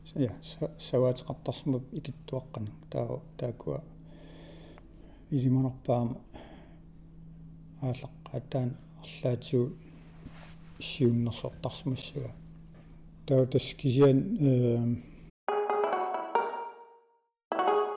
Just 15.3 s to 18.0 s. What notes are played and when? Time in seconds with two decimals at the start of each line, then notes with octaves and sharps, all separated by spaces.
15.48 G#4
15.70 G#4
15.84 E4
15.93 F#4
16.14 E4
16.35 A#4
17.52 E4
17.59 F#4
17.67 G#4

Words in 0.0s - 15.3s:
я саваатеқартарсимап икиттуаққана таа таакуа илиманерпаама аалаққатаан арлаатиу сиуннерсортарсимассага таа тас кисиан э